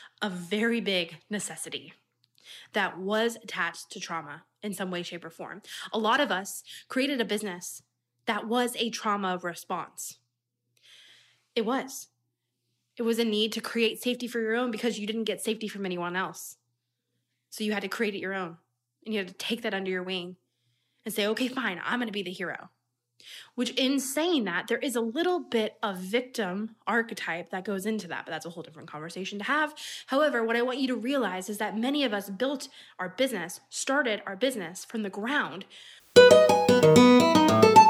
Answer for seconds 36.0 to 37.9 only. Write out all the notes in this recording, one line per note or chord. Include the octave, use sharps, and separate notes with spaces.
B4
D#5
G#5
B3
D#3
B3
E4
D#4
A2
A4
A5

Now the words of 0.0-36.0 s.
of very big necessity that was attached to trauma in some way, shape, or form. A lot of us created a business that was a trauma response. It was. It was a need to create safety for your own because you didn't get safety from anyone else. So you had to create it your own. And you had to take that under your wing and say, okay, fine, I'm going to be the hero. Which, in saying that, there is a little bit of victim archetype that goes into that, but that's a whole different conversation to have. However, what I want you to realize is that many of us built our business, started our business from the ground